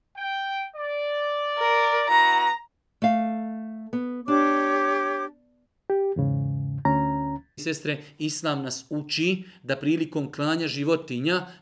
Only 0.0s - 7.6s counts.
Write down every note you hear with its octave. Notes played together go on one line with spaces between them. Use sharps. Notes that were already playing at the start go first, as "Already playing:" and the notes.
G5
D5
A#4
B3 E4 F#4 A#5
A3 F5
B3
D4 G4 C#5 D6
G4
E2 G#2 C#3
D2 C#4 A#5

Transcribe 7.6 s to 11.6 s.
sestre, Islam nas uči da prilikom klanja životinja,